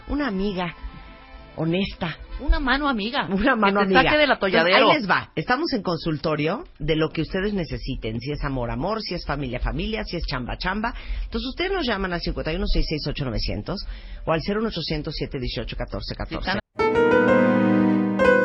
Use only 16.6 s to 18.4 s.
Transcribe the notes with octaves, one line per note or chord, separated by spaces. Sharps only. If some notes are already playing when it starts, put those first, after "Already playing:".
A#2 G3 B3 D#4 A4
A#4
B4
C5
C5
B4